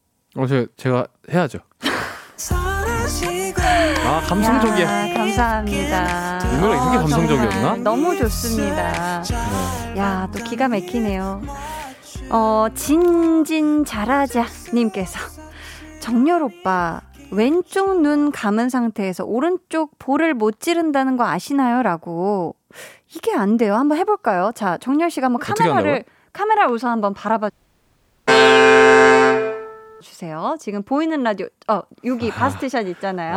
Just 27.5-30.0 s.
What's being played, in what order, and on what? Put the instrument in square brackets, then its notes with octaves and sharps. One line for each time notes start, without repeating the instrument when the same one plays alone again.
[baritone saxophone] C3 [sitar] A3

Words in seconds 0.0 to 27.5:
어, 제가, 제가 해야죠. 아, 감성적이야. 야, 감사합니다. 이 노래 이렇게 어, 감성적이었나? 너무 좋습니다. 야, 또 기가 막히네요. 어, 진진 잘하자 님께서 정렬 오빠 왼쪽 눈 감은 상태에서 오른쪽 볼을 못 찌른다는 거 아시나요? 라고 이게 안 돼요. 한번 해볼까요? 자, 정렬 씨가 한번 카메라를? 카메라 우선 한번 바라봐